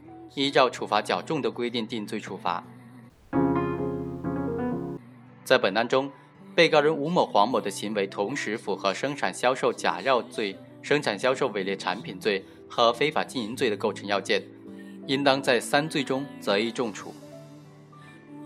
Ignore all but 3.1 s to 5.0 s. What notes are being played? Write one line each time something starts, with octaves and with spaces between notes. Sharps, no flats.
F2 C#3 F3 C#4
F4
F2 C#3 F3 G#4
F2 C#3 F3 C#4
C#4
A#3
B3
C#3 F3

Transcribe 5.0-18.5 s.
在本案中，被告人吴某、黄某的行为同时符合生产、销售假药罪、生产、销售伪劣产品罪和非法经营罪的构成要件，应当在三罪中择一重处。